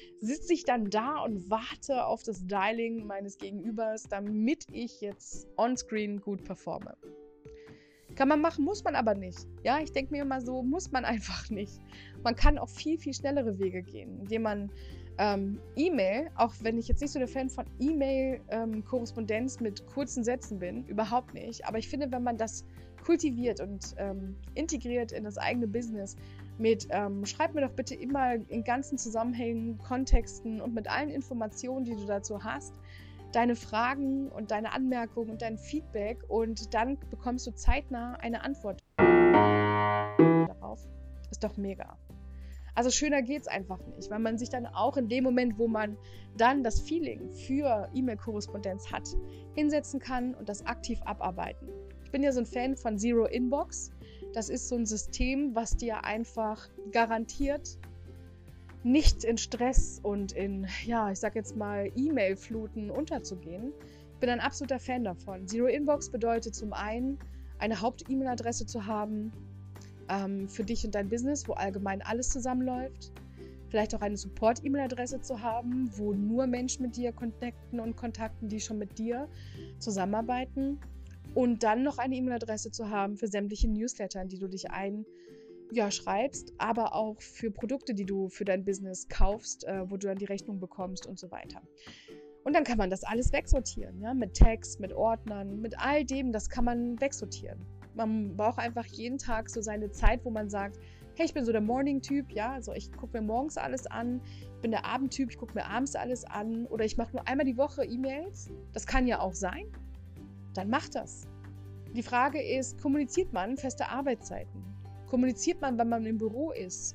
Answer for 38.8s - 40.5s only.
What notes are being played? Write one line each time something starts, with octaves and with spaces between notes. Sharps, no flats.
B1 F3
G#2
E3